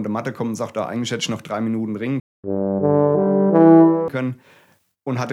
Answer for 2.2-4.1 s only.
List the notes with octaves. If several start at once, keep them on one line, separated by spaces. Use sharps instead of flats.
G2
D3
G3
E3